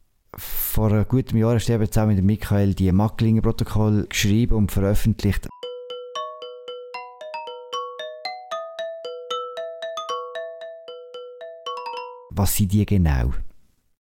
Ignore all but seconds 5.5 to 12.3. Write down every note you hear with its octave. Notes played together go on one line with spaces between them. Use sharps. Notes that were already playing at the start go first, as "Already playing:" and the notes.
Already playing: B5
B4
B4
D#5 C#6
B4
B4
F#5 B5
D#5
A#5
B4
B4 C#6
D#5
F#5
E5 D#6
E5
B4
B4 E6
E5
E5
D#6
B4 C#6
E5
E5
B4
B4
E5
B4 C#6
B5
A#5
B4 B5